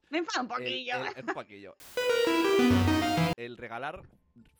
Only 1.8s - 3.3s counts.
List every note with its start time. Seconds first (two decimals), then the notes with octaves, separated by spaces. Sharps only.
1.97 B4
2.09 A#4
2.27 E4
2.45 G4
2.59 B3
2.70 F#2
2.88 D#4
3.02 F5
3.17 E3